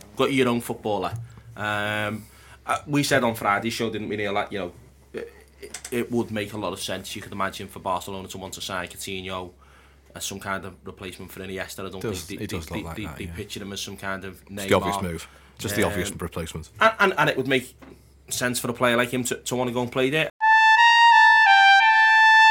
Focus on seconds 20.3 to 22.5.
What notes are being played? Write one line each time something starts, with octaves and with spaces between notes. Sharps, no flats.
A5
A#5
A5
G5
A5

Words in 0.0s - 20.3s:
Got your own footballer. Um, uh, we said on Friday's show, didn't we, Neil, that, you know, it, it, would make a lot of sense. You could imagine for Barcelona to want to sign Coutinho as some kind of replacement for Iniesta. I don't does, think they, they, they, like they, that, they yeah. picture him as some kind of Neymar. It's the obvious move. Just the um, obvious replacement. And, and, and it would make sense for a player like him to, to want to go and play there.